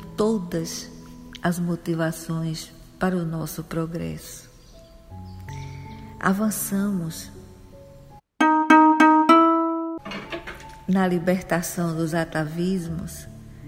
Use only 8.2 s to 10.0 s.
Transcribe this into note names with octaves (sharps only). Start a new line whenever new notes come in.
D#4
D#4
D#4
E4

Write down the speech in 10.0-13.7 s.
na libertação dos atavismos